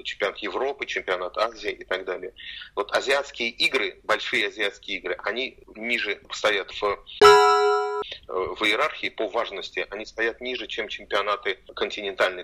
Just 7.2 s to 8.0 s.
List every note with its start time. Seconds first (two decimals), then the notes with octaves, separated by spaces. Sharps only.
7.22 G#4 F#5 B5 E6 F6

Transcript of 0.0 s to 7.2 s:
Чемпионат Европы, чемпионат Азии и так далее. Вот азиатские игры, большие азиатские игры, они ниже стоят в, э,